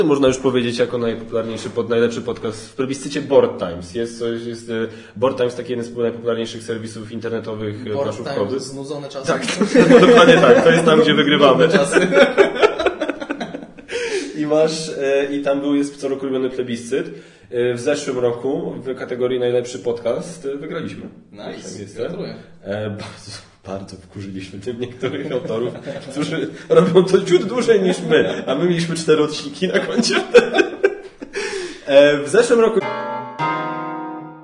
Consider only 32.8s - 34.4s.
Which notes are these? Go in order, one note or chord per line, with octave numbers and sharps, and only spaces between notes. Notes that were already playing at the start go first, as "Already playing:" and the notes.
B2 A3 G#4 D5
D#3 F3 G#3 B3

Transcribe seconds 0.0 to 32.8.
można już powiedzieć, jako najpopularniejszy, pod, najlepszy podcast w plebiscycie Board Times. Jest coś, jest Board Times, taki jeden z najpopularniejszych serwisów internetowych Board planszówkowych. time, znudzone czasy. Tak, dokładnie tak. To jest tam, gdzie wygrywamy. Czasy. I masz, e, i tam był, jest co roku robiony plebiscyt. E, W zeszłym roku w kategorii najlepszy podcast e, wygraliśmy. Nice, miejsce. gratuluję. E, bardzo, bardzo wkurzyliśmy tym niektórych autorów, którzy robią to ciut dłużej niż my, a my mieliśmy cztery odcinki na koncie. W zeszłym roku